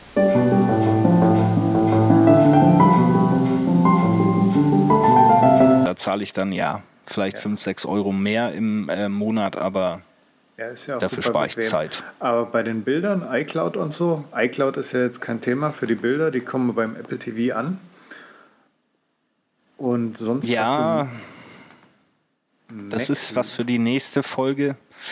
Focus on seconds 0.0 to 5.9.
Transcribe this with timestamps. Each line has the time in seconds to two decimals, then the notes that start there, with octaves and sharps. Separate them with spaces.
0.16 G3 D5
0.35 B2
0.52 G3
0.69 A2
0.87 A2
1.05 F3
1.22 A2
1.39 A2
1.57 E3
1.75 A2
1.92 A2
2.10 E3
2.27 D3 E5
2.44 D3
2.53 G5
2.62 F3
2.79 G3 B5
2.97 B2
3.15 G3
3.32 C3
3.50 C3
3.67 F3
3.85 G3 C6
4.03 A2
4.20 G3
4.37 G3
4.55 D3
4.72 G3
4.90 A3 B5
5.03 A5
5.08 B2
5.16 G5
5.25 A3 F5
5.43 C3 E5
5.60 C3 E5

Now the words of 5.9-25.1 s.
da zahle ich dann ja vielleicht fünf, sechs Euro mehr im äh, Monat, aber Ja, ja Dafür spare ich. Zeit. Aber bei den Bildern, iCloud und so, iCloud ist ja jetzt kein Thema für die Bilder, die kommen beim Apple TV an. Und sonst ja, das Mac- ist was für die nächste Folge,